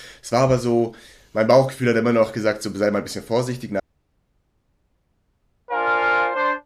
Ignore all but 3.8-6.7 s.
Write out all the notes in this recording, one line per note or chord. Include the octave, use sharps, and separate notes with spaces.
D4 F4 A#4 C5 F5 G#5
D4 C5